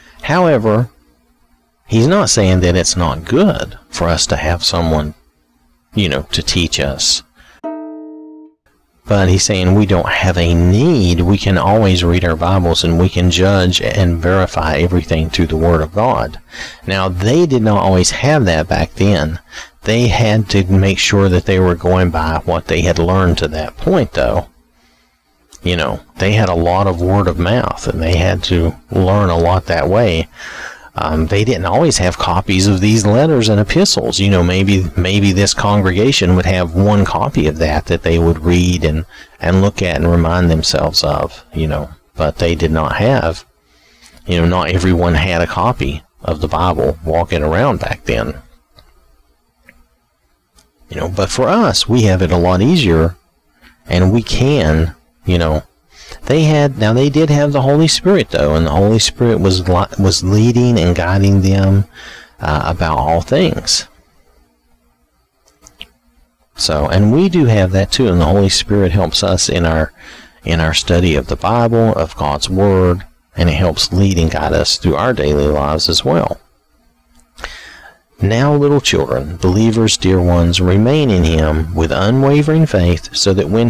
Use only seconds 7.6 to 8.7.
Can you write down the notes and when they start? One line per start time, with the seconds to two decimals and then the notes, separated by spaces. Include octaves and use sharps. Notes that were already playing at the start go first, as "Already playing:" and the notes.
7.64 D#4 A4 E5